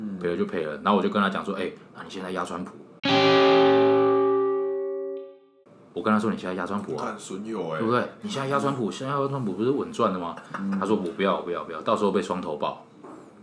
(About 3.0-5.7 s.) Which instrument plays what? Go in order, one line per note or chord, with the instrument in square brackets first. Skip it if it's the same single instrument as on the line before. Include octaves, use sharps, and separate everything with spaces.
[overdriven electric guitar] C#4 G4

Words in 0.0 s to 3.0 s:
赔了就赔了。然后我就跟他讲说，哎、那你现在压川普，